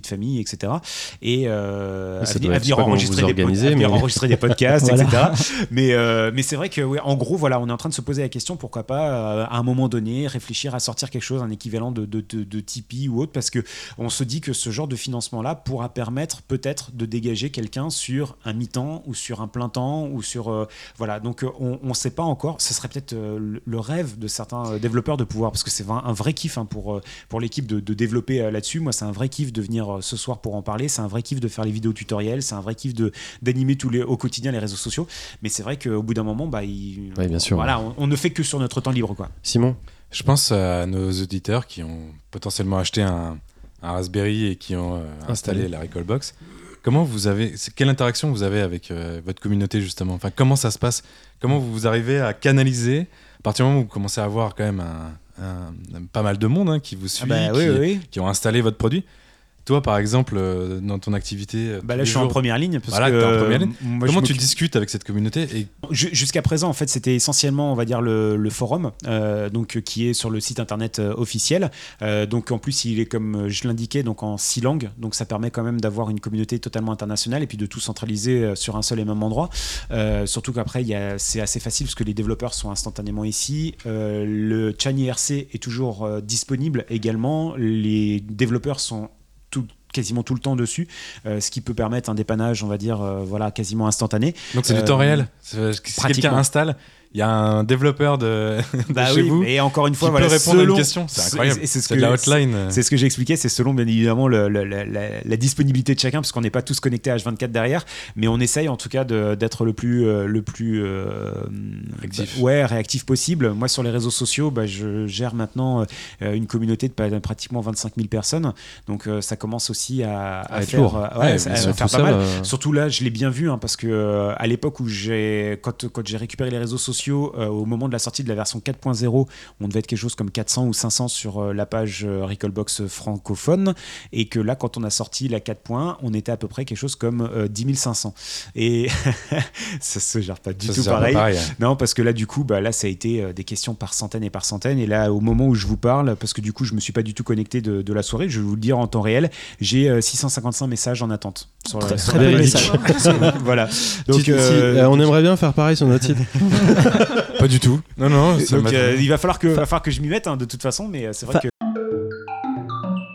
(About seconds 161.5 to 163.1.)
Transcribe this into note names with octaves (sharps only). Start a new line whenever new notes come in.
A3
A4
G#2
F6
G5
C4
A#2
D6
F#3
E7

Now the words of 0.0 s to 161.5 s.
de famille, etc. Et euh, à venir, à enregistrer, des, organisez, mais- enregistrer des podcasts, Voilà. etc. Mais, euh, mais c'est vrai que, ouais, en gros, voilà, on est en train de se poser la question pourquoi pas, à un moment donné, réfléchir à sortir quelque chose, un équivalent de, de, de, de Tipeee ou autre, parce que on se dit que ce genre de financement-là pourra permettre peut-être de dégager quelqu'un sur un mi-temps ou sur un plein temps ou sur. euh, voilà, donc euh, on ne sait pas encore. Ce serait peut-être euh, le, rêve de certains euh, développeurs de pouvoir, parce que c'est un, un vrai kiff hein, pour, euh, pour l'équipe de, de développer euh, là-dessus. Moi, c'est un vrai kiff de venir euh, ce soir pour en parler. C'est un vrai kiff de faire les vidéos tutoriels. C'est un vrai kiff de d'animer tous les au quotidien les réseaux sociaux. Mais c'est vrai qu'au bout d'un moment, bah, il- bien sûr. Voilà, on, on ne fait que sur notre temps libre, quoi. Simon? Je pense à nos auditeurs qui ont potentiellement acheté un, un Raspberry et qui ont euh, installé Installé. la Recallbox. Comment vous avez, quelle interaction vous avez avec euh, votre communauté justement? Enfin, comment ça se passe? Comment vous arrivez à canaliser? À partir du moment où vous commencez à avoir quand même un, un- pas mal de monde hein, qui vous suit, Ah bah, qui, oui, oui. qui ont installé votre produit Toi, par exemple, euh, dans ton activité, euh, Bah là, je suis en première ligne. Parce Voilà, que, t'es en première euh, ligne. moi, je comment tu discutes avec cette communauté et Jusqu'à présent, en fait, c'était essentiellement, on va dire, le, le forum, euh, donc qui est sur le site internet officiel. Euh, donc, en plus, il est comme je l'indiquais, donc en six langues. Donc, ça permet quand même d'avoir une communauté totalement internationale et puis de tout centraliser sur un seul et même endroit. Euh, surtout qu'après, c'est assez facile parce que les développeurs sont instantanément ici. Le chan IRC est toujours disponible également. Les développeurs sont tout quasiment tout le temps dessus, euh, ce qui peut permettre un dépannage, on va dire, euh, voilà, quasiment instantané. donc c'est Euh, du temps réel C'est- Si quelqu'un installe, il y a un développeur de, de Bah chez oui, vous et encore une qui fois, peut voilà, répondre à une question. C'est incroyable. c'est ce C'est que- de la hotline. C'est ce que j'expliquais, c'est selon bien évidemment le- le- la, la- la disponibilité de chacun, parce qu'on n'est pas tous connectés à H24 derrière, mais on essaye en tout cas d'être le plus, euh, le plus euh, Réactif. bah, ouais, réactif possible. Moi, sur les réseaux sociaux, bah, je gère maintenant euh, une communauté de pratiquement 25 000 personnes, donc euh, ça commence aussi à, à faire, Ouais, ouais, ça- à Surtout faire pas ça, mal. Surtout là, je l'ai bien vu, hein, parce que à l'époque où j'ai, quand, quand j'ai récupéré les réseaux sociaux sociaux euh, au moment de la sortie de la version 4.0. On devait être quelque chose comme 400 ou 500 sur euh, la page euh, Recallbox francophone. Et que là, quand on a sorti la 4.1, on était à peu près quelque chose comme euh, 10 500. Et ça se gère pas du Ça, tout pareil. pareil. Non, parce que là, du coup, bah, là, ça a été euh, des questions par centaines et par centaines. Et là, au moment où je vous parle, parce que du coup, je me suis pas du tout connecté de, de la soirée, je vais vous le dire en temps réel, j'ai euh, 655 messages en attente. Sur, Très- sur très la peu de playlist. voilà. Donc, Tu- euh, si, euh, on aimerait bien faire pareil sur notre site. Pas du tout. Non, non. donc, euh, il va falloir que, va falloir que je m'y mette hein, de toute façon, mais euh, c'est vrai Fa- que.